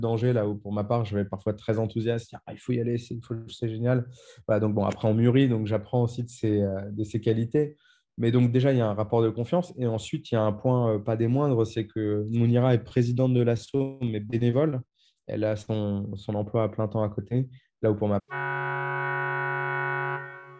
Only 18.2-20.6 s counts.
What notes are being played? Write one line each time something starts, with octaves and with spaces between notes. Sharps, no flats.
C#3 F#4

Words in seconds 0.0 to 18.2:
danger, là où pour ma part je vais parfois être très enthousiaste, ah, il faut y aller, c'est génial. Voilà, donc bon, après on mûrit, donc j'apprends aussi de ses, euh, qualités. Mais donc déjà, il y a un rapport de confiance. Et ensuite, il y a un point pas des moindres, c'est que Mounira est présidente de l'ASSO, mais bénévole. Elle a son, son, emploi à plein temps à côté. Là où pour ma